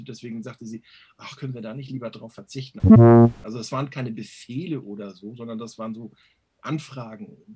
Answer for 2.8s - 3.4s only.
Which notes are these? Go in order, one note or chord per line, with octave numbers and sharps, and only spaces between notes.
F#2
A3
A#2